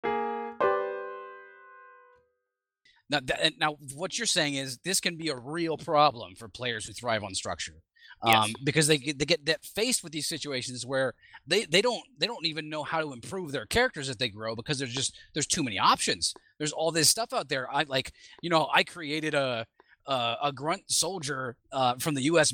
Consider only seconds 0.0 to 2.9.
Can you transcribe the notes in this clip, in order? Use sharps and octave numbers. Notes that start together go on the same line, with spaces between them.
A#3 G#4
G4 B4 C5 D5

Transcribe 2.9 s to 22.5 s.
now, th- now what you're saying is this can be a real problem for players who thrive on structure um, Yes. because they get, they get that faced with these situations where they, they don't they don't even know how to improve their characters as they grow because there's just there's too many options. There's all this stuff out there. I like you know I created a a, a grunt soldier uh, from the U.S.